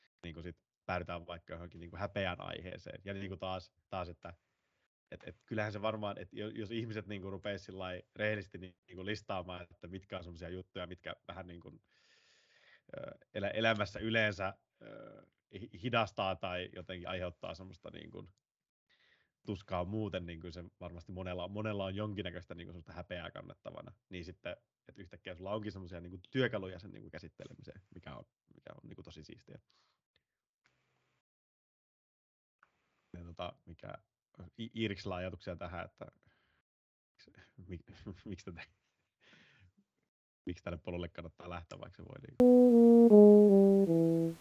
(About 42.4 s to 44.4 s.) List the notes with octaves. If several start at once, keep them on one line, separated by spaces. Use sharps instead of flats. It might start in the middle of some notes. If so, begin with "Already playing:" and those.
Already playing: B3
A#3
G#3
G3
E3